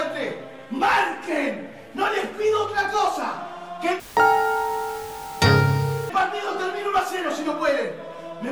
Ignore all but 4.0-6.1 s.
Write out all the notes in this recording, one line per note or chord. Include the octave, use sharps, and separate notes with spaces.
A4 G5 G#5 A#5 F6
F2 G#2 C#3 A#4